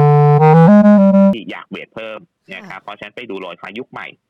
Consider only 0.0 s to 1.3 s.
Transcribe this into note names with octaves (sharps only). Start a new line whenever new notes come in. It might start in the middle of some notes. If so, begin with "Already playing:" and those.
Already playing: D3
D#3
E3
G#3
G#3
G3
G3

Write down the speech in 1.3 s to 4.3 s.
อยากเบียดเพิ่มนะครับเพราะฉะนั้นไปดูโรงไฟฟ้ายุคใหม่